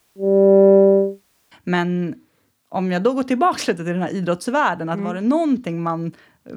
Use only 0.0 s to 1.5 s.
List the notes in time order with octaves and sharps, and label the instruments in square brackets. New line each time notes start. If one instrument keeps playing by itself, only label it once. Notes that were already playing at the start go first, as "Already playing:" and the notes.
[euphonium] G3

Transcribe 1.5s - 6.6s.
Men om jag då går tillbaka lite till den här idrottsvärlden, att mm. var det någonting man